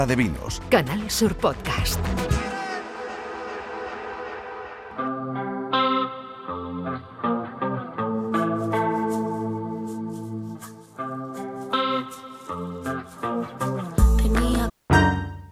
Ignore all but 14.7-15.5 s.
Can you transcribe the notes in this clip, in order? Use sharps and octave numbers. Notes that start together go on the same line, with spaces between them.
C#2 F#2 D3 A#5 G6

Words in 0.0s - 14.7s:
de Vinos Canal Sur Podcast. Tenía